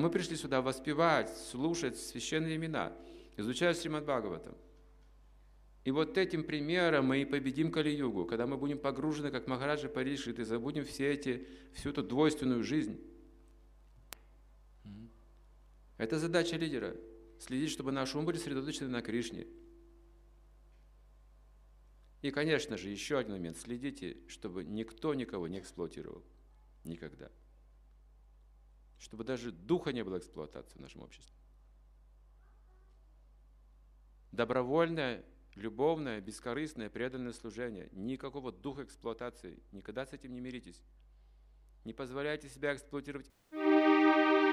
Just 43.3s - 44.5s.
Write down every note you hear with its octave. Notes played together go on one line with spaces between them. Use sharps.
D#4 G4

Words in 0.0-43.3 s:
мы пришли сюда воспевать, слушать священные имена, изучаю Сримад Бхагаватам. И вот этим примером мы и победим Кали-югу, когда мы будем погружены, как Махараджа Паришит, и забудем все эти, всю эту двойственную жизнь. Это задача лидера. Следить, чтобы наши ум были сосредоточены на Кришне. И, конечно же, еще один момент. Следите, чтобы никто никого не эксплуатировал. Никогда. Чтобы даже духа не было эксплуатации в нашем обществе. Добровольное, любовное, бескорыстное, преданное служение. Никакого духа эксплуатации. Никогда с этим не миритесь. Не позволяйте себя эксплуатировать